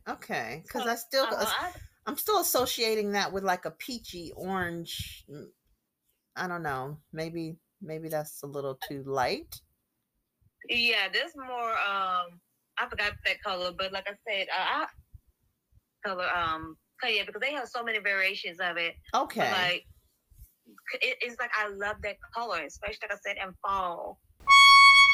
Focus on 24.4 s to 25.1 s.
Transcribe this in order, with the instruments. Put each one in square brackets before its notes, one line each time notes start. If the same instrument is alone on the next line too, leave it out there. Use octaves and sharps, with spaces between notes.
[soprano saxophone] C#6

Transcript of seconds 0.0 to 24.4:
Okay. Because I still Uh, I- I'm still associating that with like a peachy orange. I don't know. Maybe maybe that's a little too light. Yeah, this more um I forgot that color, but like I said, uh, I color um yeah, because they have so many variations of it. But Okay. like it, it's like I love that color, especially like I said in fall.